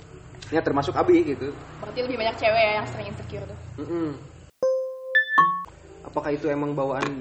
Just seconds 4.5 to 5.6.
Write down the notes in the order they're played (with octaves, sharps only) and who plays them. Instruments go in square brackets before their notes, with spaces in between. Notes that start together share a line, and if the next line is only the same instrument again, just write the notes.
[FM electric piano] C5
A6
[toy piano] C#6